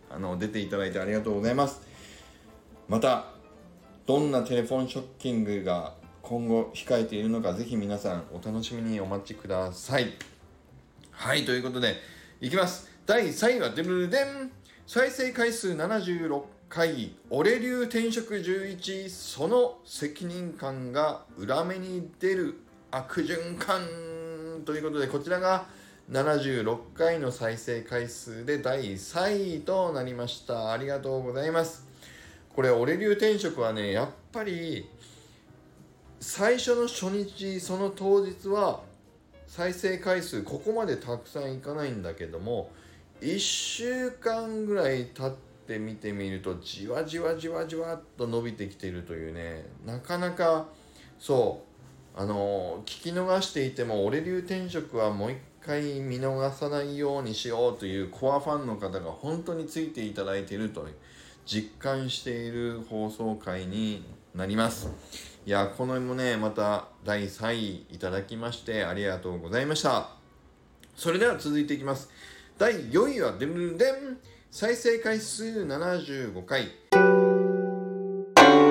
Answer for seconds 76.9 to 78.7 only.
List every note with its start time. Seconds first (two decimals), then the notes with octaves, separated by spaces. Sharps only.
76.92 F#3 G4 B4
78.37 D3 G3 C#4 D4 F4 F#4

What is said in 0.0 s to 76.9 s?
あの出ていただいてありがとうございます。またどんなテレフォンショッキングが今後控えているのかぜひ皆さんお楽しみにお待ちください。はいということでいきます。第3位はデルデン。再生回数76回俺流転職11その責任感が裏目に出る 悪循環。ということでこちらが 76回の再生回数で第3位となりました。ありがとうございます。これ俺流転職はねやっぱり最初の初日その当日は再生回数ここまでたくさんいかないんだけども 1週間ぐらい経っ て見てみるとじわじわじわじわっと伸びてきてるというねなかなかそうあの聞き逃していても俺流転職はもう一回見逃さないようにしようというコアファンの方が本当についていただいていると実感している放送回になります。いやこのもねまた第3位いただきましてありがとうございました。それでは続いていきます。第4位はデルデン 再生回数75回